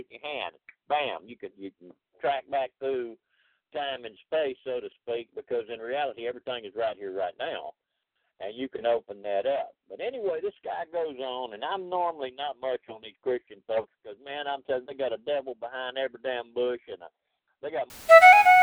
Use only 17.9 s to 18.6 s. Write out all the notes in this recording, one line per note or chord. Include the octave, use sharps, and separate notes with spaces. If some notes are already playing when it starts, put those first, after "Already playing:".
E5
F#5
G#5
F#5